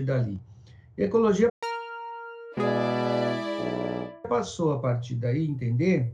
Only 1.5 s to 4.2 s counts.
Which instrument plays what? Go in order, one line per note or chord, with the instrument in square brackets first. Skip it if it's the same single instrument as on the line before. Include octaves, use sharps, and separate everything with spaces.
[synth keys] A#4 F6
[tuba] B2 [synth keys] G#3 G#4 [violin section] E4 D5
[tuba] B1